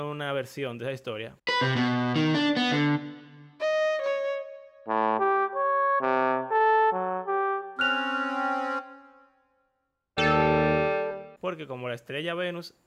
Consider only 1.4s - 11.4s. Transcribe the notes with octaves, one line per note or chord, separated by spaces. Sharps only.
B4
C3
B2
D#3
D4
B3
D3
D#5
C#5
A2
G4
C#5
C3
A4
F#3
G4
C4 C#4 F6 F#6 F7
D#2 G3 A4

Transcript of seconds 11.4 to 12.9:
porque como la estrella Venus,